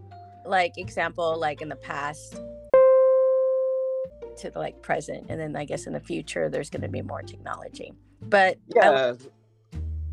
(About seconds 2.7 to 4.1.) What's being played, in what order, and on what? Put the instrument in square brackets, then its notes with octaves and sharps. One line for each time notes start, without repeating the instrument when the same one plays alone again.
[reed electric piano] C5